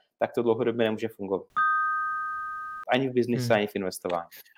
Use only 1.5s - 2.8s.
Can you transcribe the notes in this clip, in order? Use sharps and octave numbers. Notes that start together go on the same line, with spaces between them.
D#6 G6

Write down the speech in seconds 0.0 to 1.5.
tak to dlouhodobě nemůže fungovat.